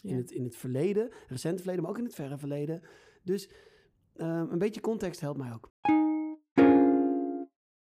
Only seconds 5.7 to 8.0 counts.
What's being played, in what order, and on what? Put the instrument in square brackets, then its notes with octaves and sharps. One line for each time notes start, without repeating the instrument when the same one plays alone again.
[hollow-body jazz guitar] D#4 G#5
C#4 D4 F4 G#4 A#4 C5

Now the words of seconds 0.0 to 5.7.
Ja. In, het, in het verleden, recent verleden, maar ook in het verre verleden. Dus ehm, een beetje context helpt mij ook.